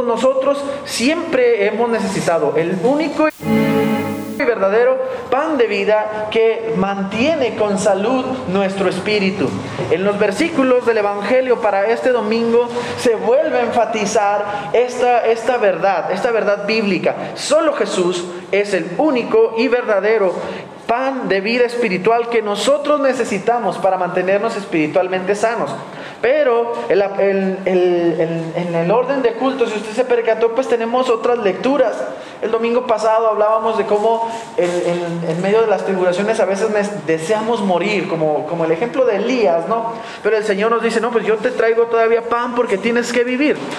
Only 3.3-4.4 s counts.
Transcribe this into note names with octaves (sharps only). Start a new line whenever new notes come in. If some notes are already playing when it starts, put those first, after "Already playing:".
G#2 D#3 A3 C#4 G#4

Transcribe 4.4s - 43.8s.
y verdadero pan de vida que mantiene con salud nuestro espíritu. En los versículos del Evangelio para este domingo se vuelve a enfatizar esta, esta verdad, esta verdad bíblica. Solo Jesús es el único y verdadero pan de vida espiritual que nosotros necesitamos para mantenernos espiritualmente sanos. Pero en, el orden de culto, si usted se percató, pues tenemos otras lecturas. El domingo pasado hablábamos de cómo en, medio de las tribulaciones a veces deseamos morir, como, como el ejemplo de Elías, ¿no? Pero el Señor nos dice, no, pues yo te traigo todavía pan porque tienes que vivir,